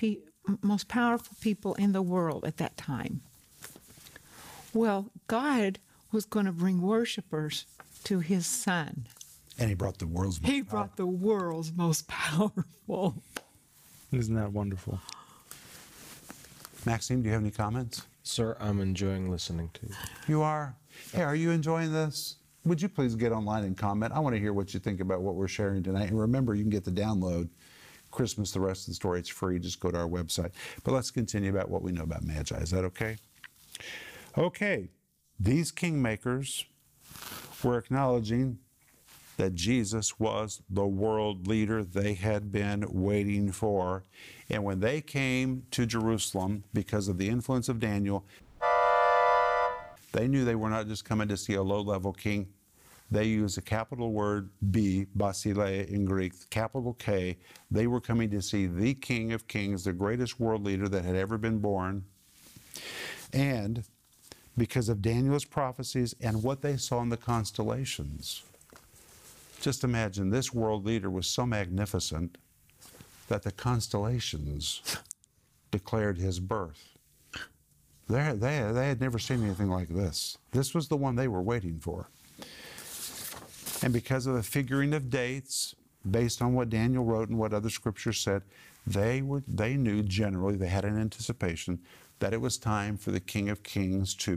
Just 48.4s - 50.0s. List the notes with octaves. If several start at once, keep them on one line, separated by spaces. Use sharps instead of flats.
B4 D5 D#5 F5 A5 B5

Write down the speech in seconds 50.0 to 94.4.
they knew they were not just coming to see a low level king. They used a capital word B, basileia in Greek, capital K. They were coming to see the King of Kings, the greatest world leader that had ever been born. And because of Daniel's prophecies and what they saw in the constellations. Just imagine this world leader was so magnificent that the constellations declared his birth. They, they had never seen anything like this. This was the one they were waiting for. And because of the figuring of dates, based on what Daniel wrote and what other scriptures said, they, were, they knew generally, they had an anticipation that it was time for the King of Kings to